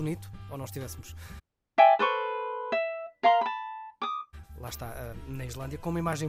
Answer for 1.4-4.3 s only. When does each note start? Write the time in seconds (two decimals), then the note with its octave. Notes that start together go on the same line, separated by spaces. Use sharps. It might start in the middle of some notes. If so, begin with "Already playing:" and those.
1.78 D5 E5 G5 G#5
1.99 A4 B4 C5 C#6
2.72 E5
3.23 A#4 F5 A#5 C6
3.41 A5 B5
4.02 D6 D#6